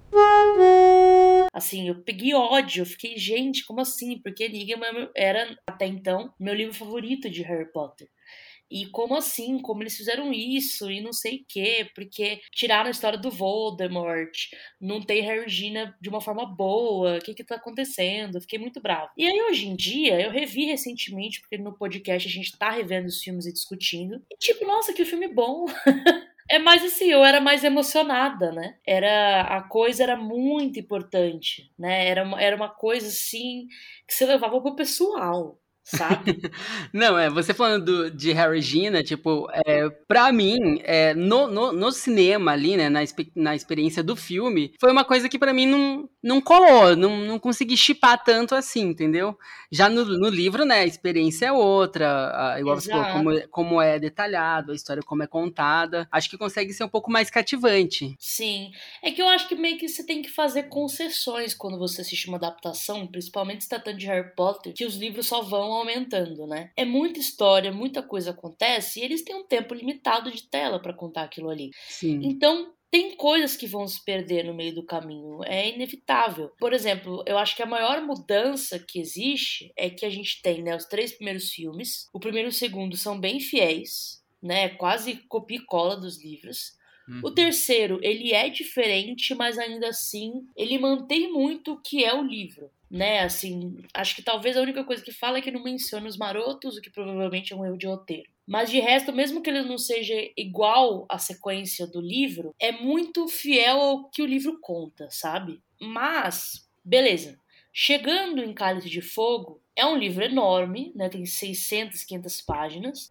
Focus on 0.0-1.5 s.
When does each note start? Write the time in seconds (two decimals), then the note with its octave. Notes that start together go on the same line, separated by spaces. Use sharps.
0.15 G#4
0.57 F#4